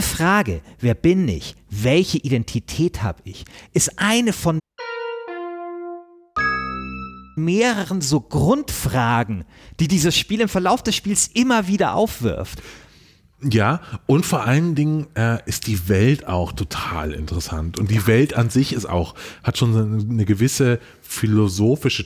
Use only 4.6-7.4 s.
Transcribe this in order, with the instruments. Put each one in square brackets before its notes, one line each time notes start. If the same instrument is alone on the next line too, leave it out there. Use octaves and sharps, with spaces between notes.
[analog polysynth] A#4 B4 F6
F4
[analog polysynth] C2 E6 [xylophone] D#6 G#6 C#7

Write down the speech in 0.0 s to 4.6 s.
Frage, wer bin ich, welche Identität habe ich, ist eine von